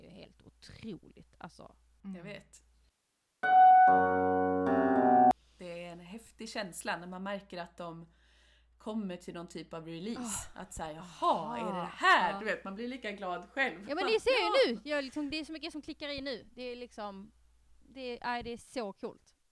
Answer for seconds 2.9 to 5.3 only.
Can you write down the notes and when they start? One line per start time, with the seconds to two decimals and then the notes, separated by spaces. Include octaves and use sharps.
3.43 F#5
3.87 F#2
4.66 C3
4.96 B2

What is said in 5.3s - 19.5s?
Det är en häftig känsla när man märker att de kommer till någon typ av release. Att säga jaha, är det det här? Ja. Du vet, man blir lika glad själv. Ja men ni ser ju nu! Jag liksom, det är så mycket som klickar i nu. Det är liksom, det är, nej, det är så coolt.